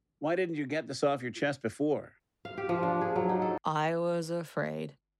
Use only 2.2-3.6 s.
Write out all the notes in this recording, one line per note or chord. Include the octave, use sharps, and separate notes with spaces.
F5
G4
F3
D4
G#4
F#3
D#4
A4